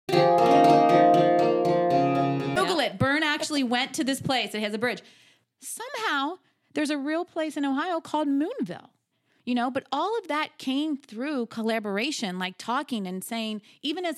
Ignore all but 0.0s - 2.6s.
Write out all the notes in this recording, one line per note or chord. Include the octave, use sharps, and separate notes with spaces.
F3 G4 G#4
A#3
C#4
D#4
A#3
D#4
F3 D#4
F3
A#3
F3
C#3
C#3
C#3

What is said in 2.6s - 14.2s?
Google it. Bern actually went to this place. It has a bridge. Somehow there's a real place in Ohio called Moonville. You know but all of that came through collaboration like talking and saying even as